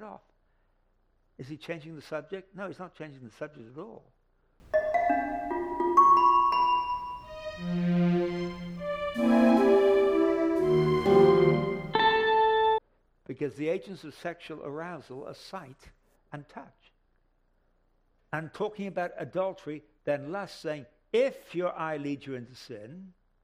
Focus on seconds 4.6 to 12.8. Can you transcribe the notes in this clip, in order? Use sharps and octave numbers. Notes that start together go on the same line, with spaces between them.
D#5
F5
D4
F4
F4
C#6
B5
B5
D#5
F3
C6
D5
A#3 C4 E4 G#5
G4 D5
E4
D#2 F#4 C6
F3 G3
A4 A5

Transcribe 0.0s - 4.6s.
off. Is he changing the subject? No, he's not changing the subject at all.